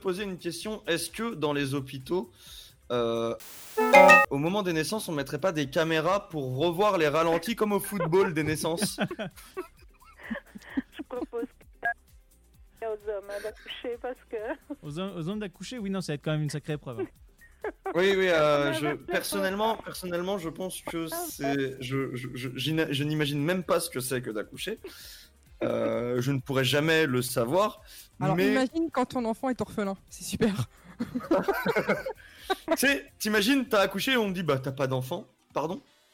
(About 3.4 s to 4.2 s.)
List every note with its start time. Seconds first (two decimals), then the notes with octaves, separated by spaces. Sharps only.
3.78 B3 A4
3.93 F#3 C4 C#5 D5 G#5 C7
4.08 D#6 A#6 E7